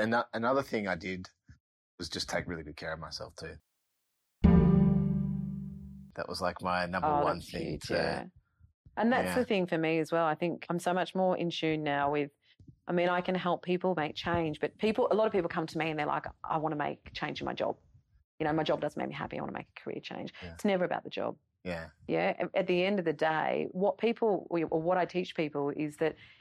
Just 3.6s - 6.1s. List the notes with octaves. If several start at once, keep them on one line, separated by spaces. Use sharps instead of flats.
D2 F3 G3